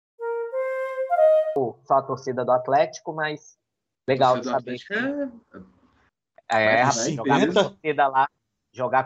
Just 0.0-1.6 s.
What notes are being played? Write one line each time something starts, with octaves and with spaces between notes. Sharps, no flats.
A#4
C5
F5
D#5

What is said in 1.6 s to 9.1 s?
o, só a torcida do Atlético, mas Legal de saber. É, é rapaz, jogar com torcida lá, jogar